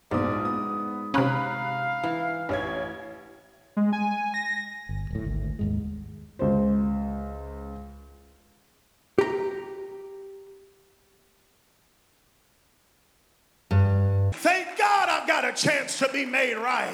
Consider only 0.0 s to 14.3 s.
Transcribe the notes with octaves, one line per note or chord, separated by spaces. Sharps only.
A#1 G#2 B2 D5 D#6
B3 D#6
C3 C#4 F5 A#5 B5 F#6
E3
A1 C#5 G#6
G#3
G#5
A#6
G1
D1 A2
G#1 D2
D#2 G#2 G#3
C#2 C5
G4 A#5
G2